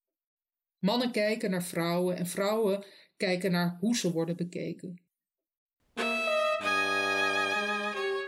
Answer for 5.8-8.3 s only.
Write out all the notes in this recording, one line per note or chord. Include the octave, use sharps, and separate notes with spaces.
A#3 E5
D#5
G2 D#5 G#5
G#3
G4 C#5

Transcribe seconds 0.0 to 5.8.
Mannen kijken naar vrouwen en vrouwen kijken naar hoe ze worden bekeken.